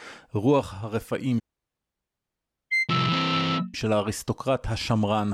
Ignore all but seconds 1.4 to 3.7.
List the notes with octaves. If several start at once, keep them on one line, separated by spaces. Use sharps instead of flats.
C7
C2 F3 E6
E3 C4